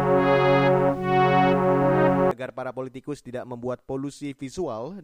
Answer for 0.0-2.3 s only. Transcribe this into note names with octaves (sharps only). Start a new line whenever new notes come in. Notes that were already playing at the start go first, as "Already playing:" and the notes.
Already playing: C#3 F#3
G#4
C#3 F#3 F#4
D#4